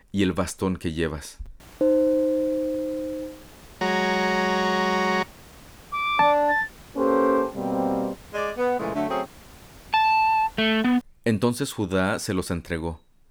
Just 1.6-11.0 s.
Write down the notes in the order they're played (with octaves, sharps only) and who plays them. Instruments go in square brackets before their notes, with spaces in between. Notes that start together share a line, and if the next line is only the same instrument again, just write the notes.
[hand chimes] D#4 C5
[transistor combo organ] F#3 G#3 F#4 C#5 A#5
[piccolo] D6
[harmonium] D4 [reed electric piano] A5
[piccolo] A6
[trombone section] A#3 C#4 G4 A4 B4 C5
B2 G3 A#3 C4
[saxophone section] G#3 D5
B3
A#2 C#3 E3 G#3 A3
D3 F#3 A3
F#3 A3 C4 C#4 G#4
[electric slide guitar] A5
A3
B3